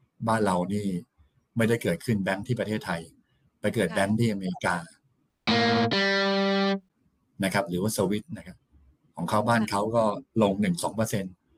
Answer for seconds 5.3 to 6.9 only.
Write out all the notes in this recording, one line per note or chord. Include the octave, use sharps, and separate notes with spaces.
A2 A#3
G3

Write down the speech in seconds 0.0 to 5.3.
บ้านเรานี่ไม่ได้เกิดขึ้นแบงค์ที่ประเทศไทยไปเกิดค่ะแบงค์ที่อเมริกา